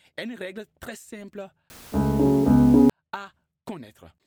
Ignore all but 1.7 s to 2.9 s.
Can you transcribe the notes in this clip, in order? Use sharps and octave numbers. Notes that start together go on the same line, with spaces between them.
C#2 A3
C#3 F#3
C#2 B3
C#3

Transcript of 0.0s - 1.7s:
il y a une règle très simple